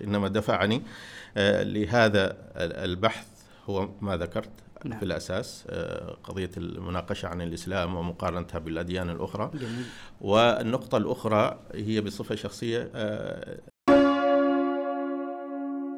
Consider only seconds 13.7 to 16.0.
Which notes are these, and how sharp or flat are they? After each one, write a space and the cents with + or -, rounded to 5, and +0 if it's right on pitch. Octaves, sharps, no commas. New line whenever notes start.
C#4 +10 F4 +15 C#5 +40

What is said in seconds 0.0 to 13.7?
إنما دفعني آه، لهذا البحث هو ما ذكرت. نعم. في الأساس آه، قضية المناقشة عن الإسلام ومقارنتها بالأديان الأخرى جميل. والنقطة الأخرى هي بصفة شخصية